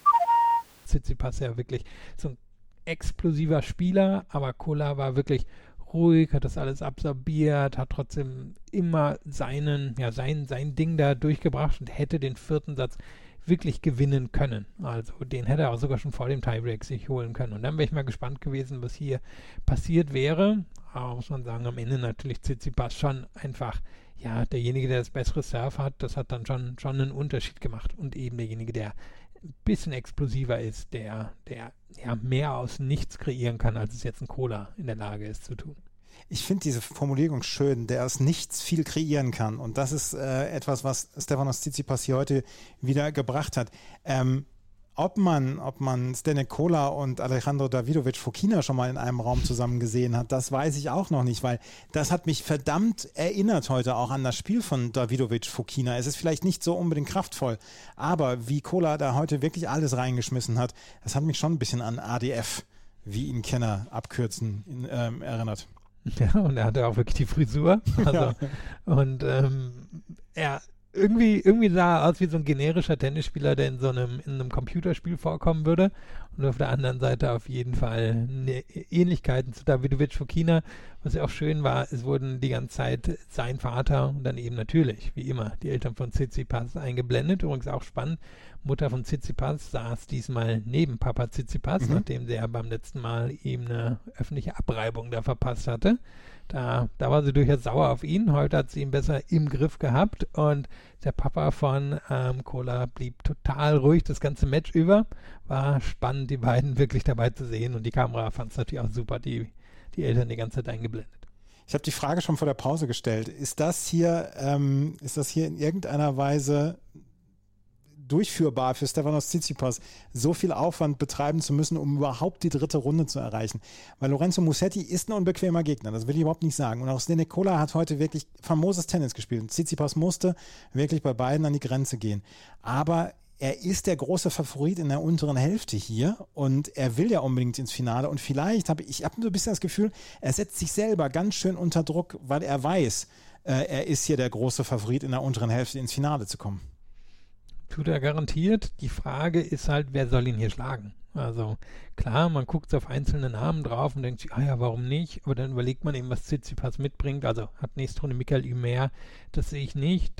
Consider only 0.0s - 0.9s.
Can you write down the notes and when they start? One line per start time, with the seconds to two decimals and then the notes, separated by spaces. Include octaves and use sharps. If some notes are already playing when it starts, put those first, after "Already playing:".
0.06 D6
0.13 A#5
0.20 F5
0.27 A#5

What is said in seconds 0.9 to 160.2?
Tsitsipas ja wirklich so ein explosiver Spieler, aber Kola war wirklich ruhig, hat das alles absorbiert, hat trotzdem immer seinen, ja, sein, sein Ding da durchgebracht und hätte den vierten Satz wirklich gewinnen können. Also den hätte er auch sogar schon vor dem Tiebreak sich holen können. Und dann wäre ich mal gespannt gewesen, was hier passiert wäre. Aber muss man sagen, am Ende natürlich Tsitsipas schon einfach, ja, derjenige, der das bessere Surf hat, das hat dann schon, schon einen Unterschied gemacht. Und eben derjenige, der ein bisschen explosiver ist, der, der ja mehr aus nichts kreieren kann, als es jetzt ein Cola in der Lage ist zu tun. Ich finde diese Formulierung schön, der aus nichts viel kreieren kann. Und das ist äh, etwas, was Stefanos Tsitsipas hier heute wieder gebracht hat. Ähm, ob man, ob man Stanek Kola und Alejandro Davidovic Fokina schon mal in einem Raum zusammen gesehen hat, das weiß ich auch noch nicht, weil das hat mich verdammt erinnert heute auch an das Spiel von Davidovic Fokina. Es ist vielleicht nicht so unbedingt kraftvoll, aber wie Kola da heute wirklich alles reingeschmissen hat, das hat mich schon ein bisschen an ADF, wie ihn Kenner abkürzen, in, ähm, erinnert. Ja, und er hatte auch wirklich die Frisur. Also, ja. Und ähm, er irgendwie, irgendwie sah er aus wie so ein generischer Tennisspieler, der in so einem, in einem Computerspiel vorkommen würde. Und auf der anderen Seite auf jeden Fall ne, Ähnlichkeiten zu Davidovic Fokina. Was ja auch schön war, es wurden die ganze Zeit sein Vater und dann eben natürlich, wie immer, die Eltern von Tsitsipas eingeblendet. Übrigens auch spannend. Mutter von Tsitsipas saß diesmal neben Papa Tsitsipas, mhm. nachdem sie ja beim letzten Mal ihm eine öffentliche Abreibung da verpasst hatte. Da, da war sie durchaus sauer auf ihn. Heute hat sie ihn besser im Griff gehabt und der Papa von ähm, Cola blieb total ruhig das ganze Match über. War spannend, die beiden wirklich dabei zu sehen und die Kamera fand es natürlich auch super, die, die Eltern die ganze Zeit eingeblendet. Ich habe die Frage schon vor der Pause gestellt. Ist das hier, ähm, ist das hier in irgendeiner Weise durchführbar für Stefanos Tsitsipas, so viel Aufwand betreiben zu müssen, um überhaupt die dritte Runde zu erreichen. Weil Lorenzo Musetti ist ein unbequemer Gegner, das will ich überhaupt nicht sagen. Und auch Snenek Kola hat heute wirklich famoses Tennis gespielt. Und Tsitsipas musste wirklich bei beiden an die Grenze gehen. Aber er ist der große Favorit in der unteren Hälfte hier und er will ja unbedingt ins Finale und vielleicht habe ich, ich habe so ein bisschen das Gefühl, er setzt sich selber ganz schön unter Druck, weil er weiß, äh, er ist hier der große Favorit in der unteren Hälfte ins Finale zu kommen. Tut er garantiert. Die Frage ist halt, wer soll ihn hier schlagen? Also klar, man guckt auf einzelne Namen drauf und denkt sich, ah ja, warum nicht? Aber dann überlegt man eben, was Tsitsipas mitbringt. Also hat nächste Runde Michael Humer, das sehe ich nicht.